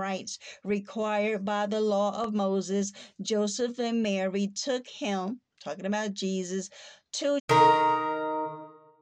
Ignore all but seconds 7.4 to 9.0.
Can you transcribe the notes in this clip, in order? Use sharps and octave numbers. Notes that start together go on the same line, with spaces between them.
D#3 A#4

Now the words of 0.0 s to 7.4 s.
rites required by the law of moses joseph and mary took him talking about jesus to